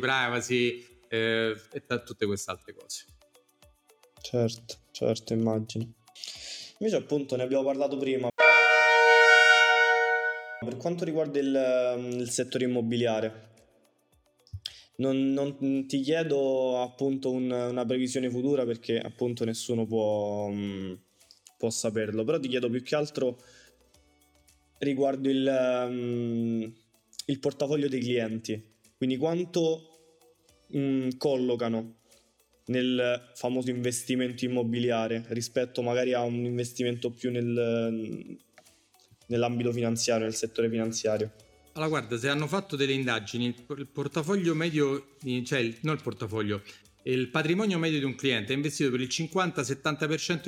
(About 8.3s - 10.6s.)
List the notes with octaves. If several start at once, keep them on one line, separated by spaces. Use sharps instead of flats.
A#4 D#5 F#5 D7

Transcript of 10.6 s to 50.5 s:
per quanto riguarda il, il settore immobiliare non, non, ti chiedo appunto un, una previsione futura perché appunto nessuno può, mh, mm, può, saperlo, però ti chiedo più che altro riguardo il, um, il portafoglio dei clienti, quindi quanto mh, mm, collocano nel famoso investimento immobiliare rispetto magari a un investimento più nel, nell'ambito finanziario, nel settore finanziario. Allora, guarda, se hanno fatto delle indagini, il portafoglio medio, cioè il, non il portafoglio, il patrimonio medio di un cliente è investito per il 50-70%